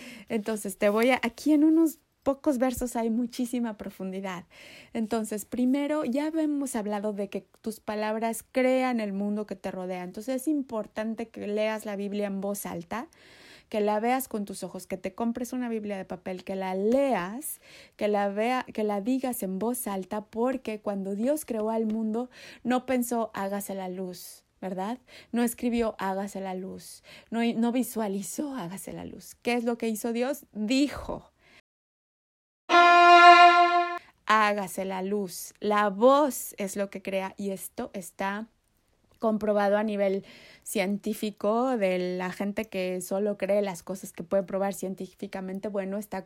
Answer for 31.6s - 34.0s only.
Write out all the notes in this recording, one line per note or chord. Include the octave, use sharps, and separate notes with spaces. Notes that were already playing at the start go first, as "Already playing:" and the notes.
F4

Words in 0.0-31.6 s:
Entonces te voy a, aquí en unos pocos versos hay muchísima profundidad. Entonces, primero, ya hemos hablado de que tus palabras crean el mundo que te rodea. Entonces, es importante que leas la Biblia en voz alta que la veas con tus ojos, que te compres una Biblia de papel, que la leas, que la vea, que la digas en voz alta, porque cuando Dios creó al mundo no pensó hágase la luz, ¿verdad? No escribió hágase la luz, no, no visualizó hágase la luz. ¿Qué es lo que hizo Dios? Dijo